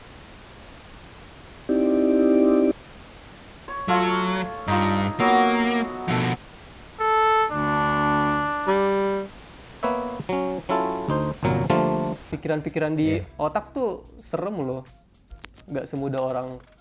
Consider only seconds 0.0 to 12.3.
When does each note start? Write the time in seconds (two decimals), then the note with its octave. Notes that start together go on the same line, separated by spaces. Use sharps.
1.69 C4 D#4 E4 G4 D5
3.68 C#5
3.88 F#3 A3 F4 C#5
4.68 G2 D#4 F4
5.20 F#3 A#3 B3 F#4
6.08 B2 F3 A3 F#5
7.00 A4
7.52 D2 D4
8.67 G3
9.83 A#3 B3 B4 C#5 E5
10.29 F#3 C#4
10.69 F#3 C#4 E4 F4 A4
11.09 D2 D#4 C5
11.43 G1 C2 A#2 F#3 A#4
11.70 D3 F3 G3 A3 A#3 F4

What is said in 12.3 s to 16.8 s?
Pikiran-pikiran di otak tuh serem loh, nggak semudah orang.